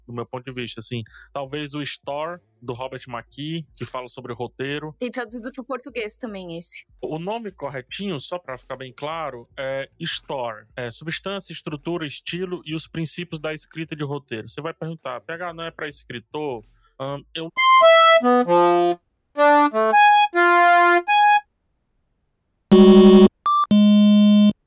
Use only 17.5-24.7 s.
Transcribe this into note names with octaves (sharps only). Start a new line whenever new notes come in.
C6
E5
B3
F3
D4
A3
G#5
F4
G#5
G3 G#3 F#4
D6
G#3